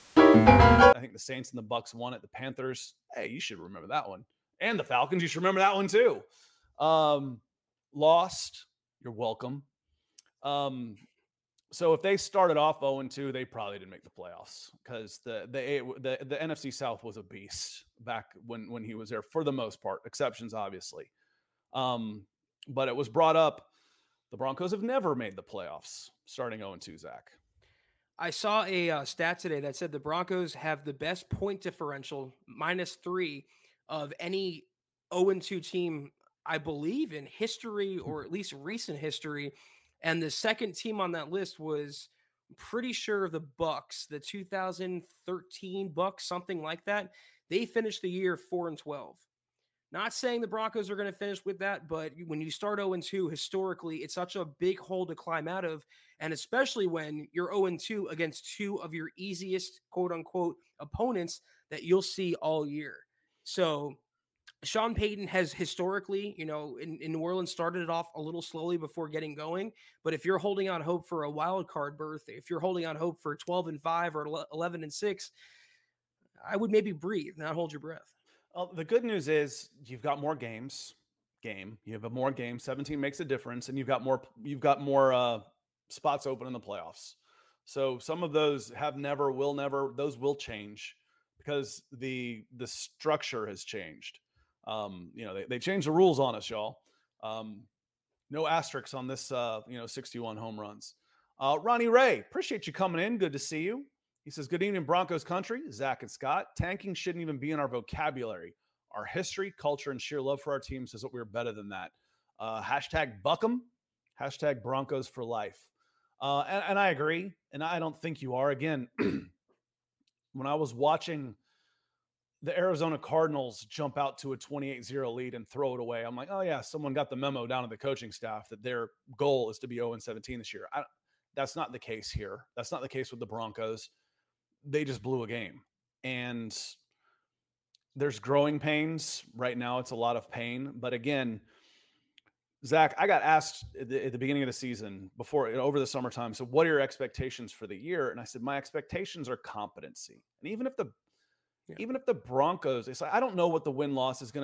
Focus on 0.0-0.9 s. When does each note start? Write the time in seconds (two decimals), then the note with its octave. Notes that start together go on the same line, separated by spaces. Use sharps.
0.16 D#4 E4 G4 A#4 C#5
0.34 A2
0.46 G1 C4 G#5 D7
0.59 E1 A#3 B5 F6
0.79 B4 C#5 G5 F6